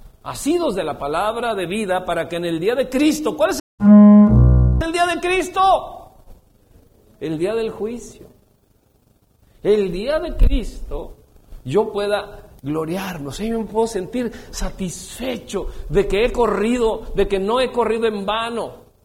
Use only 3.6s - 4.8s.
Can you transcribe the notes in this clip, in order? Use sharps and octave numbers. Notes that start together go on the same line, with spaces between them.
G#3
B1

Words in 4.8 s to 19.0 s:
el día de Cristo? El día del juicio. El día de Cristo yo pueda gloriarnos. Yo me puedo sentir satisfecho de que he corrido, de que no he corrido en vano.